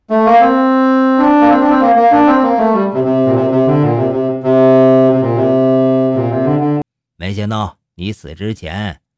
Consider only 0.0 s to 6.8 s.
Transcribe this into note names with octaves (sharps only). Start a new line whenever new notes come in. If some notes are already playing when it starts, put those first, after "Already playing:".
A3
A#3
C4
D4
A#3
C4
D4
C4
A#3
A#3
D4
C4
A#3
A3
G3
C3
C3
A#2
C3
C3
D3
A#2
C3
C3
C3
C3
A#2
C3
A#2
C3
D3
D3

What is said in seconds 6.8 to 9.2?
没想到你死之前，